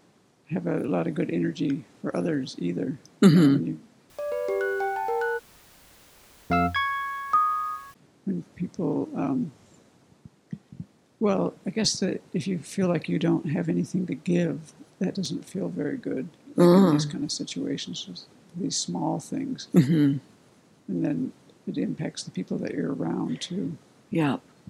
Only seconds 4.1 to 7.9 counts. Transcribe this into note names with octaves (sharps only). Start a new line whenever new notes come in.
D5
B4
G4
F#6
G5
A5
A#4
F#6
F2 F5 E6
C#6 G#6
D#6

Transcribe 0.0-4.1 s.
have a lot of good energy for others either. Mhm. when, you,